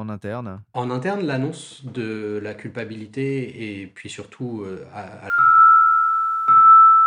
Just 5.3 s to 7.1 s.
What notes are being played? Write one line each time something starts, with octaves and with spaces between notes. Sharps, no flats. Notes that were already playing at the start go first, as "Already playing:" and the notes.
Already playing: F6
E6
E6